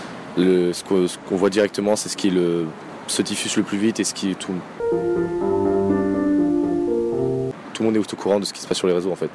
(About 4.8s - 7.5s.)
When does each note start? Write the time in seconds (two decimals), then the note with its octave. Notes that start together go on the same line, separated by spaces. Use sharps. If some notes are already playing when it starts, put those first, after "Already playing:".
Already playing: A#4
4.92 F3
5.16 F3
5.41 G2
5.65 G2
5.90 D4
6.14 D4
6.38 F3
6.63 F3
6.87 A#3
7.12 C3